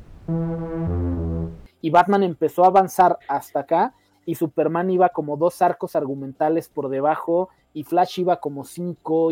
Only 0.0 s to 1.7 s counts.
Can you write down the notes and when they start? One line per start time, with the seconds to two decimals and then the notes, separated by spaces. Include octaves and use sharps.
0.28 E3
0.58 E3
0.87 F2
1.17 E2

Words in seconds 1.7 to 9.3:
y Batman empezó a avanzar hasta acá y Superman iba como dos arcos argumentales por debajo y Flash iba como cinco